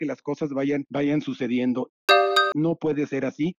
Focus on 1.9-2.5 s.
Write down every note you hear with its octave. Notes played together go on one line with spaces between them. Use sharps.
G4 D5 F5 D#6 G6
D#6 G6